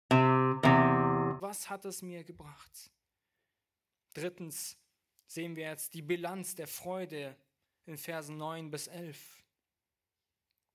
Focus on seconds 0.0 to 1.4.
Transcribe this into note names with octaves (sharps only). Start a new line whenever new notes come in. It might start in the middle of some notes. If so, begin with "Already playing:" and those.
C3
E2 C3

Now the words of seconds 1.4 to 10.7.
Was hat es mir gebracht? Drittens sehen wir jetzt die Bilanz der Freude in Versen 9 bis 11.